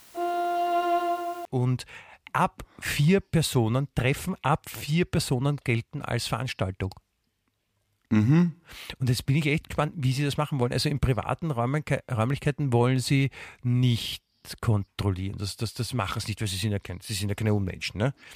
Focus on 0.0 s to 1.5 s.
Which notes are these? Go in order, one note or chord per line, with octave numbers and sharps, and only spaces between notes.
F4